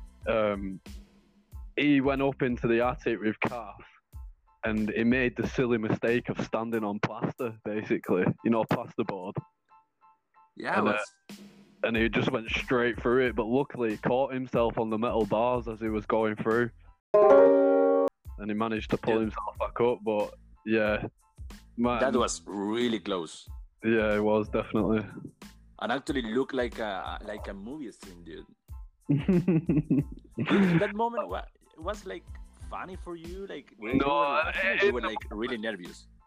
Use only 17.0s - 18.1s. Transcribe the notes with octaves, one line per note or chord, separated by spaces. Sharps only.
G#3
G4
C#4
A#4
C#4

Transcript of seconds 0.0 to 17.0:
um, he went up into the attic with calf, and he made the silly mistake of standing on plaster, basically, you know, plasterboard, Yeah, And, uh, and he just went straight through it. But luckily, he caught himself on the metal bars as he was going through,